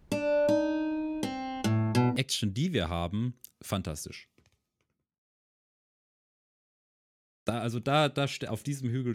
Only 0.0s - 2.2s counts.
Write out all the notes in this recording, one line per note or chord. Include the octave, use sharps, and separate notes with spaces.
D4
D#4
C4
A2
B2